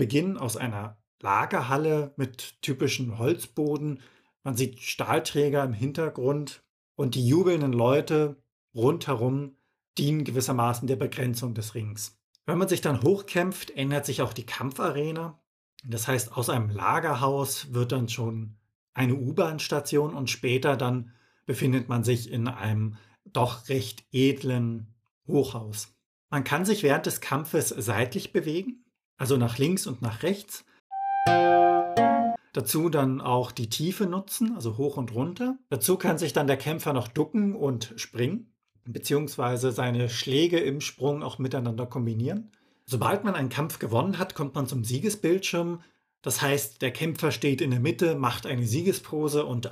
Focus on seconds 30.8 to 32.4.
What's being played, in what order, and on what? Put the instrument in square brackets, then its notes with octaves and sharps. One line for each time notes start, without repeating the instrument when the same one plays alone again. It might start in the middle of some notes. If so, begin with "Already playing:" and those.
[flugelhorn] G5
[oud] F3
[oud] A#3 [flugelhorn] C#4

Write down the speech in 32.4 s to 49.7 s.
Dazu dann auch die Tiefe nutzen, also hoch und runter. Dazu kann sich dann der Kämpfer noch ducken und springen, beziehungsweise seine Schläge im Sprung auch miteinander kombinieren. Sobald man einen Kampf gewonnen hat, kommt man zum Siegesbildschirm. Das heißt, der Kämpfer steht in der Mitte, macht eine Siegespose und